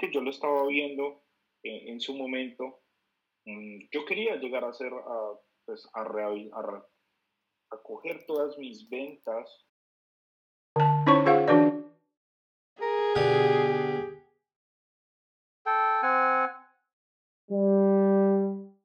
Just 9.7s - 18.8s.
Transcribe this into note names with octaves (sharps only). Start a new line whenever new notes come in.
D3 A5
C#4 D#4 E4 C5 C#5 C#6
F4 G#4 C5 F5 F#5
E3 D4 F#4 B4 D5
G#4 A#4
B2 D3 G4 D#6
A4 G5
C4 F#5 G#5
G3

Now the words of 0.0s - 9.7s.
que yo lo estaba viendo eh, en su momento. Mm, yo quería llegar a hacer, a, pues, a, a, a, coger todas mis ventas